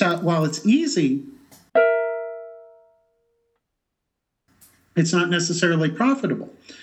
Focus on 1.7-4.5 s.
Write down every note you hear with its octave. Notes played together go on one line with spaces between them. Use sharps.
A#4 E5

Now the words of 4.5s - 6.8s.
it's not necessarily profitable.